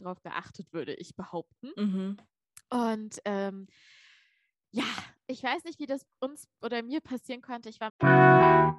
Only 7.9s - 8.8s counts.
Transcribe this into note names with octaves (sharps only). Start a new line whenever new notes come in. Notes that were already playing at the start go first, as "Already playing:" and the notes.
C#3 F#3 B3 E4 F#4
D#2 G4 B5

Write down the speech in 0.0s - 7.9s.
drauf geachtet, würde ich behaupten. Mhm. Und ähm, ja, ich weiß nicht, wie das uns oder mir passieren konnte. Ich war